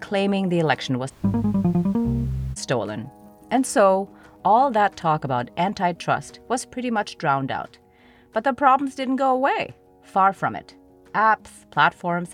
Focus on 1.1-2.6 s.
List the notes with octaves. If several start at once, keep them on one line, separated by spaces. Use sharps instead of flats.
G#1 G#2 G3
A#3
G#3
G3
F3
F3
G3
A#3
C2 C3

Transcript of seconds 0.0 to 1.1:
claiming the election was